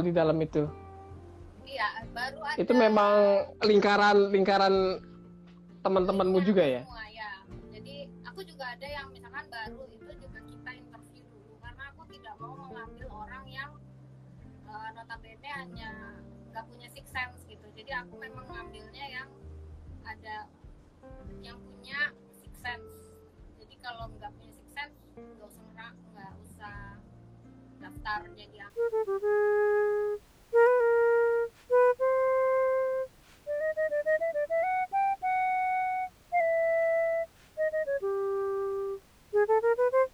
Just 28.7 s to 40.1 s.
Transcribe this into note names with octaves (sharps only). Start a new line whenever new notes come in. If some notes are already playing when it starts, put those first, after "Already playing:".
A#4
A4
G4
G#4
A#4
B4
A#4
B4
C5
D5
D#5
D#5
D5
D#5
E5
D5
E5
F#5
G5
F#5
F5
E5
D#5
D#5
C#5
G4
G#4
A4
A#4
B4
C5